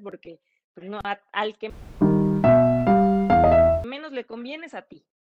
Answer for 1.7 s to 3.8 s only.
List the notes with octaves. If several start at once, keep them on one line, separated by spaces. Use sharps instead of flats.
D#3 G3
B2 E5
G3 F5
E2 F5
D#5
E5